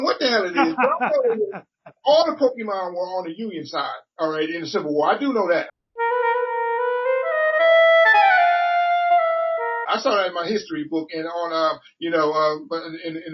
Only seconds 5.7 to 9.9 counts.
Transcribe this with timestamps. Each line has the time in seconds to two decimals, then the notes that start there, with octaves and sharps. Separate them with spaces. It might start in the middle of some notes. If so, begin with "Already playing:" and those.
5.98 A#4
6.11 B4
6.22 A#4
6.34 B4
6.46 A#4
6.78 B4
7.06 C5
7.23 E5
7.32 D#5
7.52 D#5
7.59 E5
8.05 A5
8.14 G#5
8.22 G5
8.30 F#5
8.38 F5
9.10 F5
9.19 E5
9.59 A#4